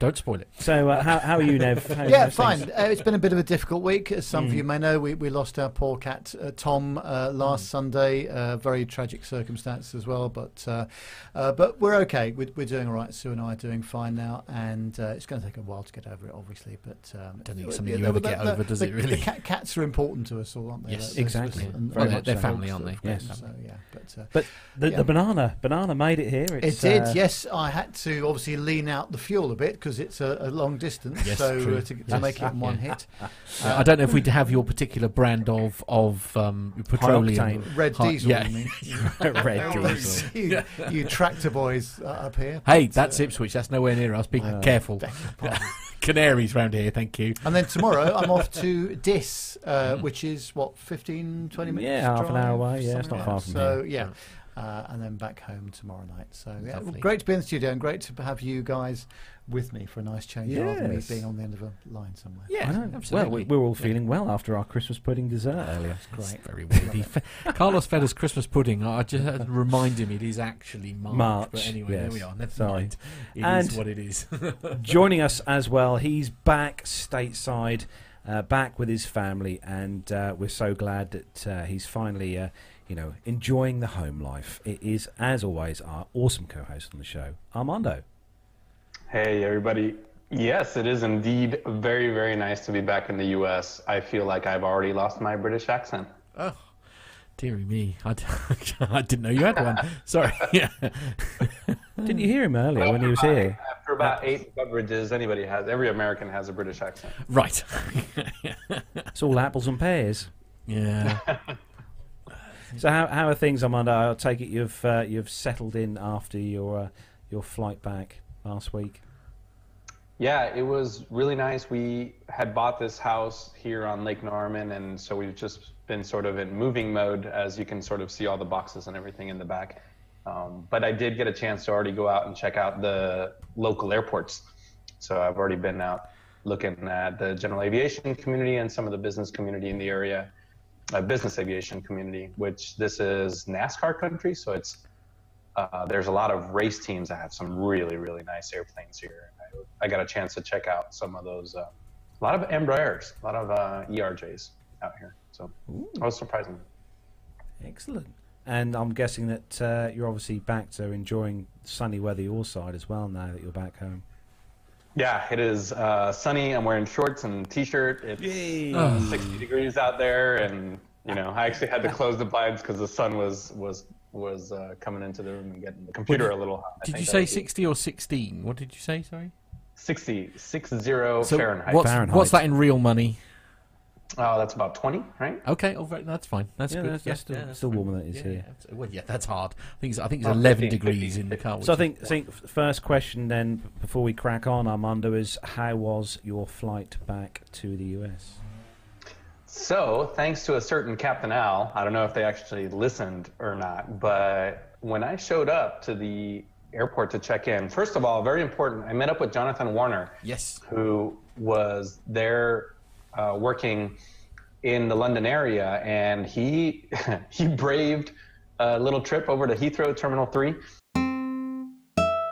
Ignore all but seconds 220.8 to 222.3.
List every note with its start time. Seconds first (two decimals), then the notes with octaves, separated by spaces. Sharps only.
220.95 C4
221.97 E5